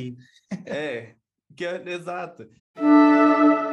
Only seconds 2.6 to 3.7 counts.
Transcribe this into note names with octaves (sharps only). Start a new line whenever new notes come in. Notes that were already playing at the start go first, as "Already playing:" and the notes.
D4 A4 E5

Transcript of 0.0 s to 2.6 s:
e, né? É, que é, exato.